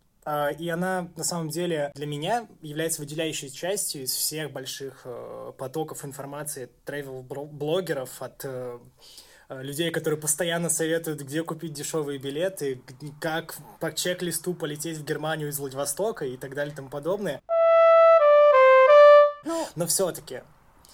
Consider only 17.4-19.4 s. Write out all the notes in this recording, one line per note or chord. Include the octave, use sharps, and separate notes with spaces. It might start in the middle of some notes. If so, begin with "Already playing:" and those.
E5
D5
C5
D5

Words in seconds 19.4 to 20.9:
Ну, Но все-таки